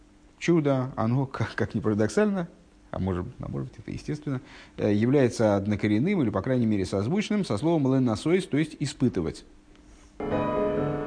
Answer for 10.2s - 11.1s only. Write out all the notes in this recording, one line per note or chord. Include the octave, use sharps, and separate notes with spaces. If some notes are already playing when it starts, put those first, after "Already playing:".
Already playing: D2 D3 G#3 D5 F5
D2 B4 D#5
G#3
D3